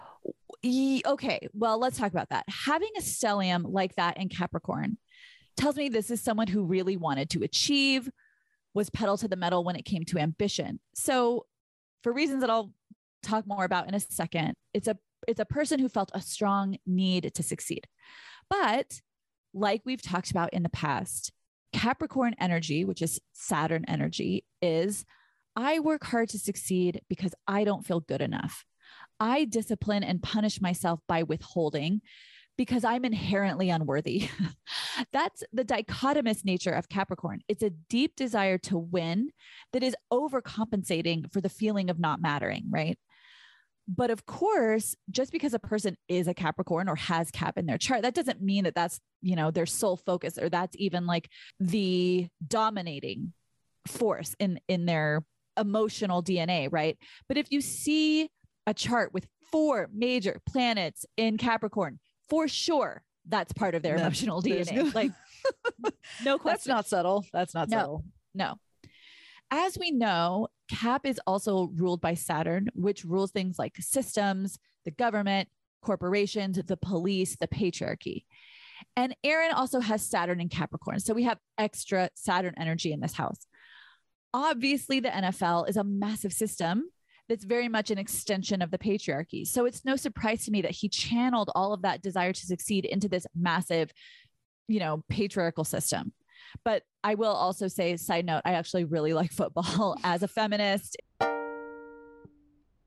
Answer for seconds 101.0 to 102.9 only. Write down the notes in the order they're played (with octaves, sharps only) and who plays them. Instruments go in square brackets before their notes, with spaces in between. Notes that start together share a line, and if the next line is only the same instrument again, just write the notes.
[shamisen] D4 E5 G5 [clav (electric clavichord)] A#4